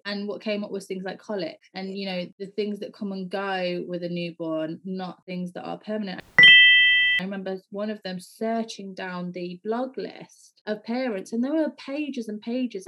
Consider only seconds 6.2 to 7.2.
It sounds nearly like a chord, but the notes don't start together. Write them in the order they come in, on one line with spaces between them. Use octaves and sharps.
B6 G7 E7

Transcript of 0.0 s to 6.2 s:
And what came up was things like colic and, you know, the things that come and go with a newborn, not things that are permanent.